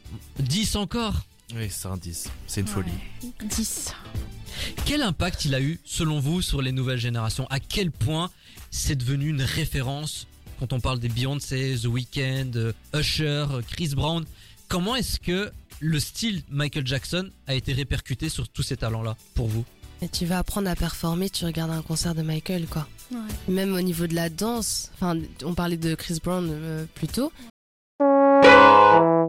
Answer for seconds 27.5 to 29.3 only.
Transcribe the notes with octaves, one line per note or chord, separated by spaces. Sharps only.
C#4
G#2 A#4 B4
E3